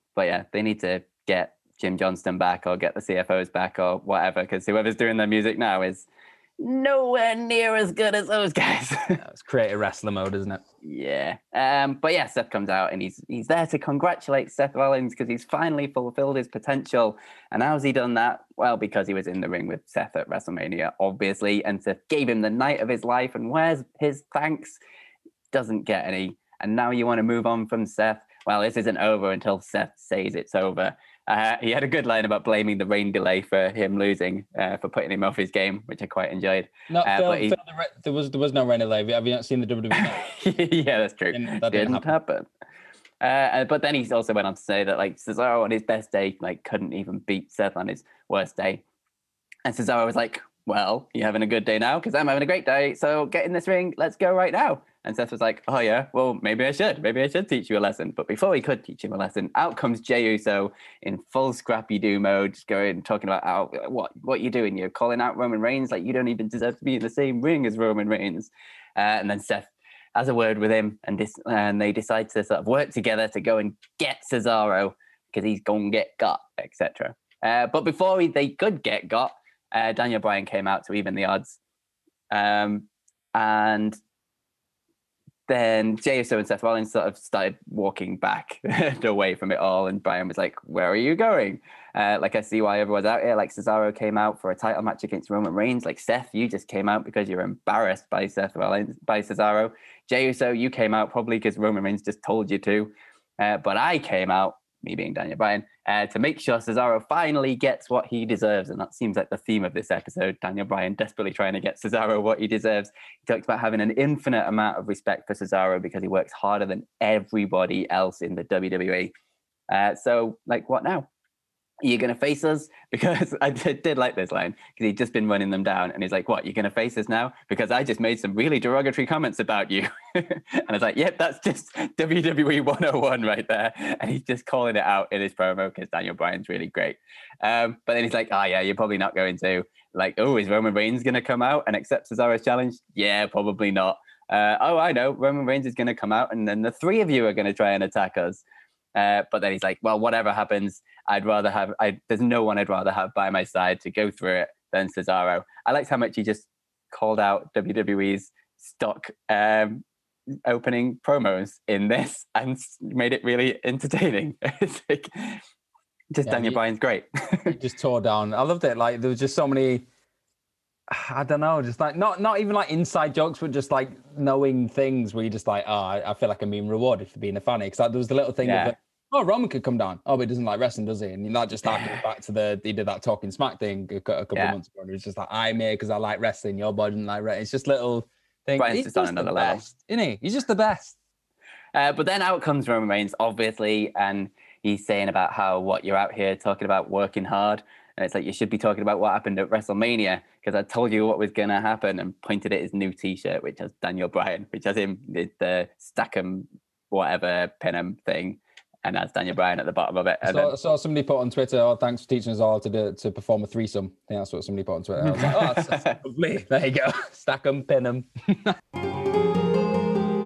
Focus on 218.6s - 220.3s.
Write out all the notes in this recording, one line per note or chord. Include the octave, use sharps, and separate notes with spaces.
C#3 F4
G4
C#3
G4
F3 G#4
F3 A#4
G#3 C5
F3 A#4
G#3 G4